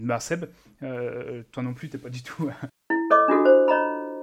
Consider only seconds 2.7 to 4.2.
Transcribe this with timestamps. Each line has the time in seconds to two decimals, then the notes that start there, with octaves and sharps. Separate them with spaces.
2.90 E4
3.10 A4 C#5 D#5 D6
3.28 D4 F4 F#4 A4
3.45 C5
3.68 C#5 D#5 A#5 B5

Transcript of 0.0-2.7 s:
Bah Seb, toi non plus, t'es pas du tout,